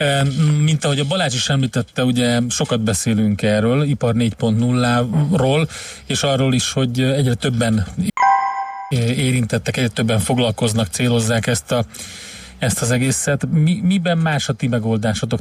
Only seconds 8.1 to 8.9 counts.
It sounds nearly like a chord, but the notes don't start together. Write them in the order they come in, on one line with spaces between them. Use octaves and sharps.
C6 B5 G5